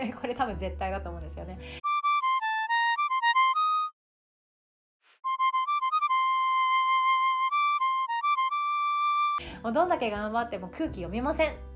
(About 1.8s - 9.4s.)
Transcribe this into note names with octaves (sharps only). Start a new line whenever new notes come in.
D6
D6
C6
A5
A#5
D6
C6
A#5
C6
D#6
C6
C6
C6
D6
C6
D#6
D6
C6
D6
C6
A#5
D6
C6
D6